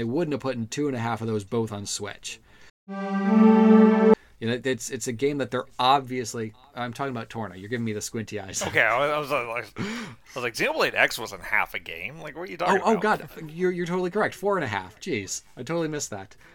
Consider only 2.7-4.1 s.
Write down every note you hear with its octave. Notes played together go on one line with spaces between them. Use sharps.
G3 G4
A3 A4
G3 G4